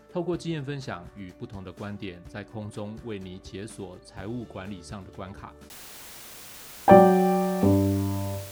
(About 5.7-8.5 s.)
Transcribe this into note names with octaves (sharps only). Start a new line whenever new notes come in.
F#3 D5 G5
G2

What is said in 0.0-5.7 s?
透过经验分享与不同的观点，在空中为你解锁财务管理上的关卡，